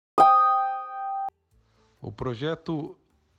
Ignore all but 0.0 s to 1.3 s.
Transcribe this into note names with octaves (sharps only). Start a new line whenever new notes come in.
G5 D#6